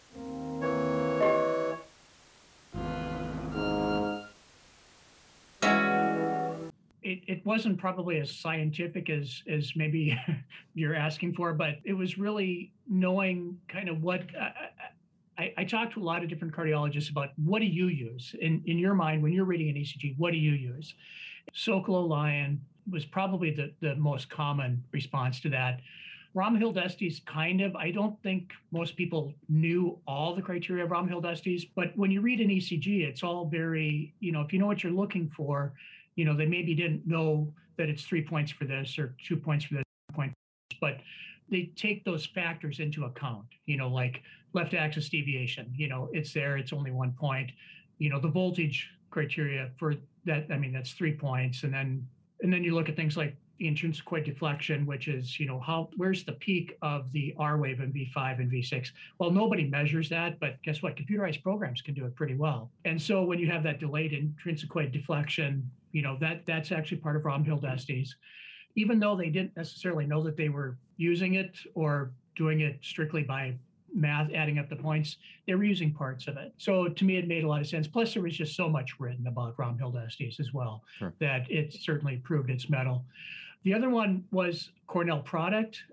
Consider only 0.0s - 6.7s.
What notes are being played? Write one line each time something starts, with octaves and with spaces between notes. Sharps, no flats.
D#2 A#3 C4
E3 C#5
G4 D#5
G#1 E2 F4 B4
G#2 F6
E3 G3 G#3 C#4 E4 F#4 E6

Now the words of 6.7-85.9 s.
It, it wasn't probably as scientific as as maybe you're asking for, but it was really knowing kind of what I, I talked to a lot of different cardiologists about what do you use in in your mind when you're reading an ECG? What do you use? Sokolow Lyon was probably the the most common response to that. Romhilt Estes kind of, I don't think most people knew all the criteria of Romhilt Estes, but when you read an ECG, it's all very, you know, if you know what you're looking for, you know, they maybe didn't know that it's three points for this or two points for this point, but they take those factors into account, you know, like left axis deviation, you know, it's there, it's only one point, you know, the voltage criteria for that, I mean, that's three points. And then, and then you look at things like the intrinsic deflection, which is, you know, how where's the peak of the R wave in V5 and V6? Well, nobody measures that, but guess what? Computerized programs can do it pretty well. And so when you have that delayed intrinsic deflection, you know, that that's actually part of Romhilt Estes. Even though they didn't necessarily know that they were using it or doing it strictly by math, adding up the points, they were using parts of it. So to me, it made a lot of sense. Plus, there was just so much written about Romhilt Estes as well sure. that it certainly proved its mettle. The other one was Cornell product.